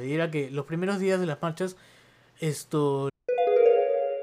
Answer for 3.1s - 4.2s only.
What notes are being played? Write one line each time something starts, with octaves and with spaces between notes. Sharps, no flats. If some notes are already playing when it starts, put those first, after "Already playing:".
B4
F5
G#4
A#4
C#5